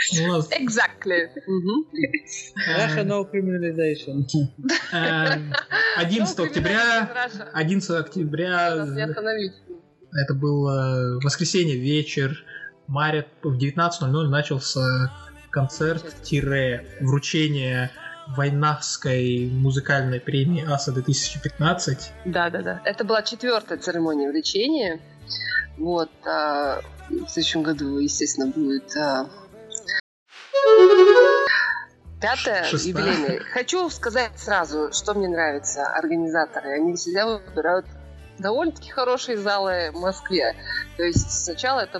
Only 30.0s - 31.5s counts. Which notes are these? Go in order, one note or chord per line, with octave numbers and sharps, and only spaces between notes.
C#5
A4
F#4
G#4
F#4
G#4
B4
C#5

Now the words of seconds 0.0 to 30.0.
У нас, Exactly. Russia э, no criminalization. э, 11 Ну, октября, Раша. 11 октября, это было воскресенье, вечер, март, в 19.00 начался концерт-вручение Войнахской музыкальной премии АСА 2015. Да, да, да. Это была четвертая церемония влечения. Вот. а, в следующем году, естественно, будет а,